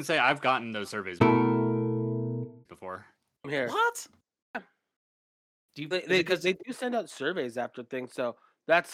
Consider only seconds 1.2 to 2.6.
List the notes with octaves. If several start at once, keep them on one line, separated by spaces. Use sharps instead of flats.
B2 A3 E4 A4 A#4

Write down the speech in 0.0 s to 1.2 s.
say I've gotten those surveys